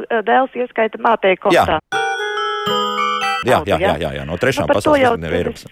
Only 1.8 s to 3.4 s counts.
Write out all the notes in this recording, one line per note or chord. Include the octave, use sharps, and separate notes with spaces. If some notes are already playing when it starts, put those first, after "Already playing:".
G4 A4 A#4 G5 F6 F#6
G#4
E6
G#3 B4 D#6 G7
D6 C#7
G5 D6 E6 G6 B6 E7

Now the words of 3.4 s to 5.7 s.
Jā, jā, jā, jā, jā, jā, no trešām nu, pasaules jau Eiropas.